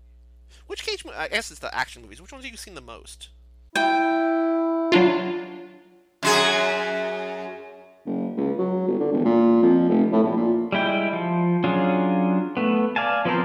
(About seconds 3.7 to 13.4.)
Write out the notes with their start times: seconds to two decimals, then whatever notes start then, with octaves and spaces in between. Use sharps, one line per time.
3.75 E4 G5
4.92 F#3 D4 F4
6.23 F#2 F#4 G#4
8.06 F#1
8.37 C#2
8.59 F#3
8.88 G1
9.00 D3
9.12 E1
9.25 A#2
9.63 F2
9.89 F1
10.12 A2
10.24 A#1
10.37 A#2
10.72 G3 G#3 E4 G5
11.13 F3
11.64 F#3 C#4 D4 F4 G#4
12.57 A3 B3
12.96 D5 F5 G#5 A5
13.25 F3 B3 C4 A#4 C5